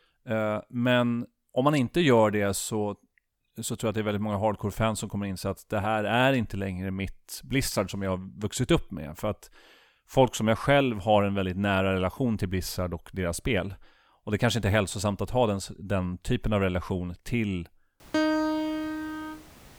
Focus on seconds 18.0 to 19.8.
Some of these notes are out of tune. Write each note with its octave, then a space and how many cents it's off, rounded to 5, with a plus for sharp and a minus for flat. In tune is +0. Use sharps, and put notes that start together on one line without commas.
D#4 -5